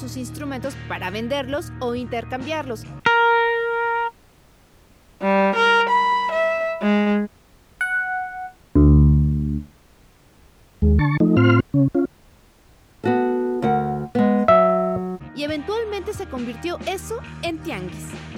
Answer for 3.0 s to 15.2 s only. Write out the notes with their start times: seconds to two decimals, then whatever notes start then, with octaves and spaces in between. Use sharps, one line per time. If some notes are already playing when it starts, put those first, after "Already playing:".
3.06 A#4
5.21 G3
5.56 A#4
5.89 B5
6.31 E5
6.81 G#3
7.81 F#5
8.76 D2
10.82 D#2 G#3
10.99 D3 A5 C#6
11.20 F3 A3 D#4
11.37 A2 C4 F4 C6 F6
11.74 C#3 C#4
11.95 C#4 F4
13.04 B3 F#4 A4
13.62 D2 A#4 F#5
14.15 G#3 B3
14.48 F#3 E5